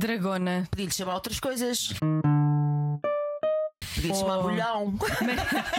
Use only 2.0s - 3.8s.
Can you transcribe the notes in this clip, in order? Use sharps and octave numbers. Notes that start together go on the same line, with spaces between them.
D#3
D3
D5
D#5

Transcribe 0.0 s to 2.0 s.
Dragona. Podia-lhe chamar outras coisas.